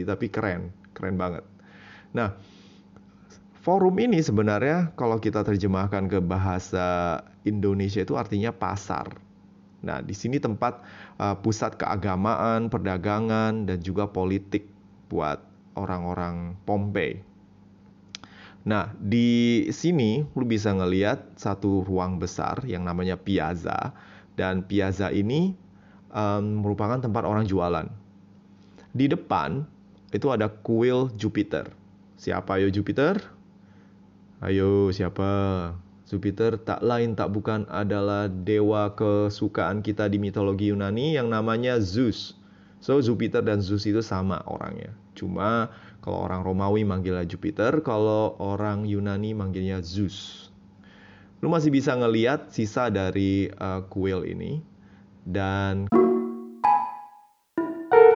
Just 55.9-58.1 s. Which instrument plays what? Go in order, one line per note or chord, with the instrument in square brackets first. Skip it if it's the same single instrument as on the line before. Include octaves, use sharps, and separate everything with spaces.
[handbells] A#3 E4 F#4
G#5 A5 B5
E4
[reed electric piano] A4 A#4 F#5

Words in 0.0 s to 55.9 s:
tapi keren. Keren banget. Nah forum ini sebenarnya kalau kita terjemahkan ke bahasa Indonesia itu artinya pasar nah di sini tempat uh, pusat keagamaan perdagangan dan juga politik buat orang-orang Pompei Nah, di sini lu bisa ngeliat satu ruang besar yang namanya piazza dan piazza ini um, merupakan tempat orang jualan. Di depan itu ada kuil Jupiter. Siapa yo Jupiter? Ayo siapa? Jupiter tak lain tak bukan adalah dewa kesukaan kita di mitologi Yunani yang namanya Zeus. So Jupiter dan Zeus itu sama orangnya. Cuma kalau orang Romawi manggilnya Jupiter, kalau orang Yunani manggilnya Zeus. Lu masih bisa ngeliat sisa dari uh, kuil ini. Dan